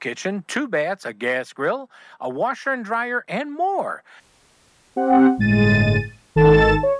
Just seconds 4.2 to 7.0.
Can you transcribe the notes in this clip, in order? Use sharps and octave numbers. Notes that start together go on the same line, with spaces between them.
C4 G4 F#5
G1 A2 G#3 A6 D#7
G#1 D#3 A4 A5 A6 E7
C#5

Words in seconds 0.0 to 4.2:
kitchen, two baths, a gas grill, a washer and dryer, and more.